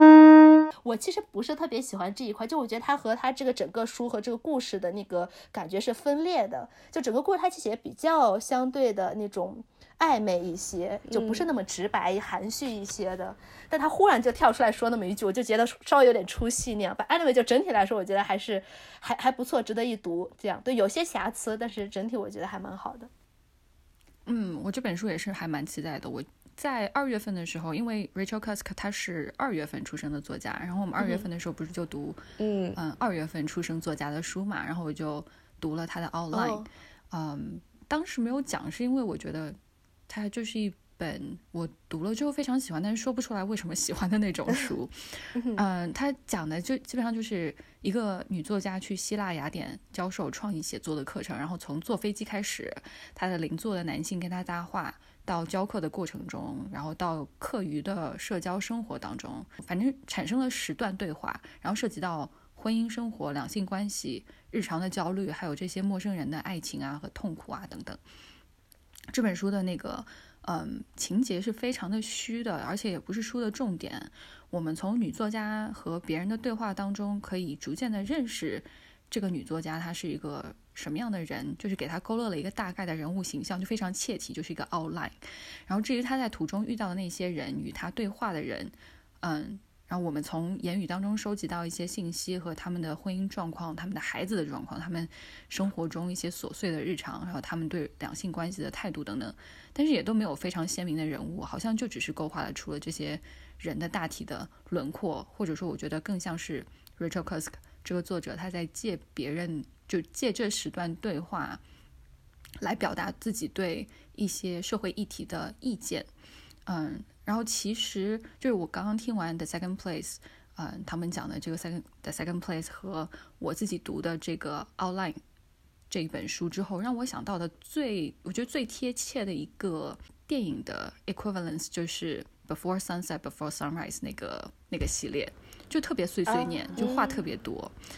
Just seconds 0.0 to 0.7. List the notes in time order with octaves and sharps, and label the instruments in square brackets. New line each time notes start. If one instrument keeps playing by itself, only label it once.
[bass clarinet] D#4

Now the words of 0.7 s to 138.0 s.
我其实不是特别喜欢这一块，就我觉得它和它这个整个书和这个故事的那个感觉是分裂的。就整个故事它其实也比较相对的那种暧昧一些，就不是那么直白、含蓄一些的。但他忽然就跳出来说那么一句，我就觉得稍微有点出戏那样。Anyway，就整体来说，我觉得还是 还还不错，值得一读。这样对，有些瑕疵，但是整体我觉得还蛮好的。嗯，我这本书也是还蛮期待的。我 在二月份的时候，因为 Rachel Cusk 他是二月份出生的作家，然后我们二月份的时候不是就读嗯嗯二月份出生作家的书嘛，然后我就 读了他的 outline。嗯，当时没有讲，是因为我觉得它就是一本我读了之后非常喜欢，但是说不出来为什么喜欢的那种书。嗯，他讲的就基本上就是一个女作家去希腊雅典教授创意写作的课程，然后从坐飞机开始，她的邻座的男性跟她搭话，到教课的过程中，然后到课余的社交生活当中，反正产生了十段对话，然后涉及到婚姻生活、两性关系、日常的焦虑，还有这些陌生人的爱情啊和痛苦啊等等。这本书的那个。嗯，情节是非常的虚的，而且也不是书的重点。我们从女作家和别人的对话当中，可以逐渐的认识 这个女作家她是一个什么样的人，就是给她勾勒了一个大概的人物形象，就非常切题，就是一个 outline。然后至于她在途中遇到的那些人，与她对话的人，嗯。然后我们从言语当中收集到一些信息和他们的婚姻状况、他们的孩子的状况、他们生活中一些琐碎的日常，然后他们对两性关系的态度等等，但是也都没有非常鲜明的人物，好像就只是勾画了出了这些人的大体的轮廓，或者说我觉得更像是 Rachel Cusk 这个作者他在借别人就借这十段对话 来表达自己对一些社会议题的意见，嗯。然后其实就是我刚刚听完 The Second Place，嗯，他们讲的这个 Second The Second Place 和 我自己读的这个 Outline 这一本书之后，让我想到的最我觉得最贴切的一个电影的 equivalence 就是 Before Sunset Before Sunrise 那个那个系列，就特别碎碎念，就话特别多，